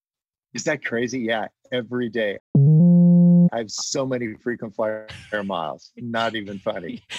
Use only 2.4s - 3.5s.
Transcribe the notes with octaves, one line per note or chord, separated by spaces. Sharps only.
C#3
D#3
F3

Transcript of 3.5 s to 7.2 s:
I have so many frequent flyer miles. Not even funny.